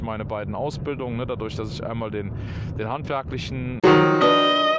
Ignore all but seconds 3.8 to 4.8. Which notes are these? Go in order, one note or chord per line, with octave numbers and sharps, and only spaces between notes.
D#3 F3 F#3 F#4
D4 B4 D#5